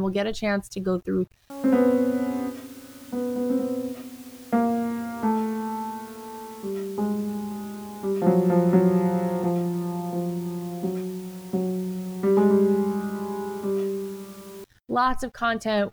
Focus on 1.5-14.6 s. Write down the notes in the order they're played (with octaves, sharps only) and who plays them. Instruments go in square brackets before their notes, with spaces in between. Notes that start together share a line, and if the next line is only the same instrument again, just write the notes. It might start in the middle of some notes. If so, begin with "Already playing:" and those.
Already playing: [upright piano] C#4
C4
B3
B3
B3
C4
B3
A#3
A3
G3
G#3
G3
F3
F#3
F3
F#3
F3
F3
F#3
F#3
G3
G#3
G3
G3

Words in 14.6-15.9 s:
lots of content.